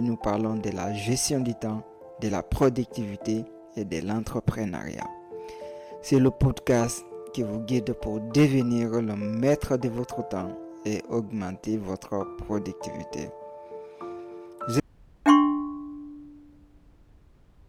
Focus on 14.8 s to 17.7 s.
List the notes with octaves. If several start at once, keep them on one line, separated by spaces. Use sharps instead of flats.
D4 E5 G5 C6 C#6